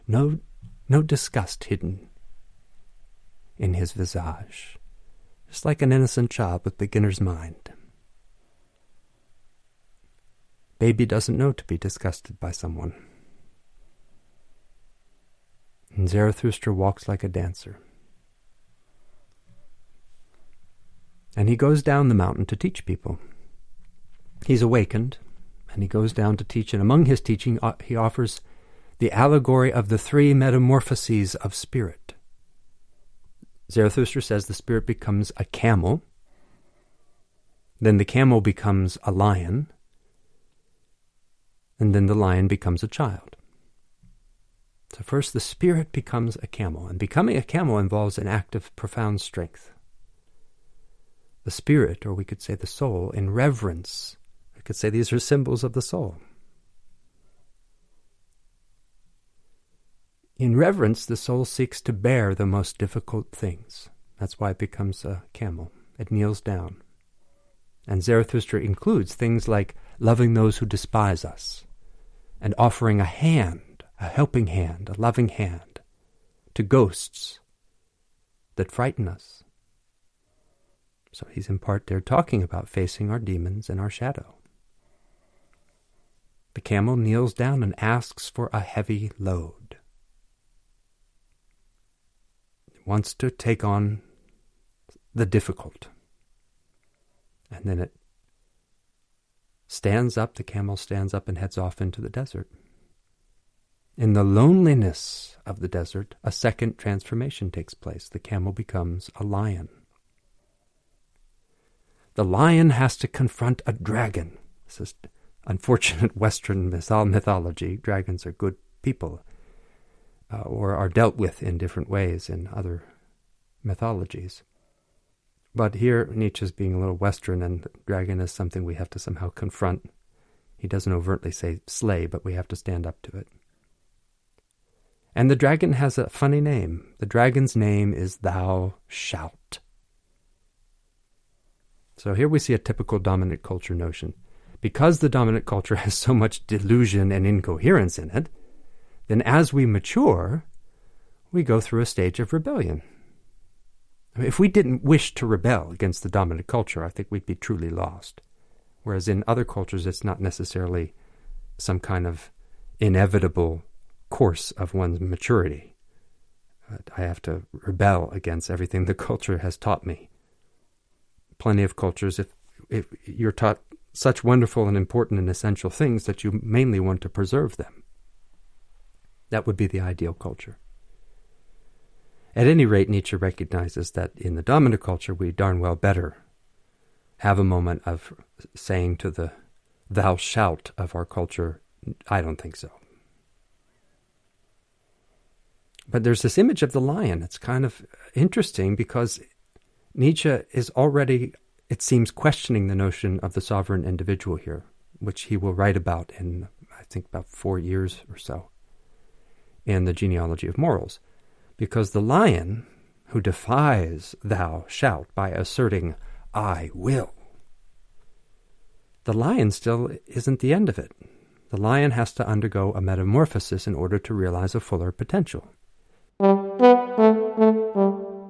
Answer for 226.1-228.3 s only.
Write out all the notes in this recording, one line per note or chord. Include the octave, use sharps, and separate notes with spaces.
G3
B3
A3
A3
G3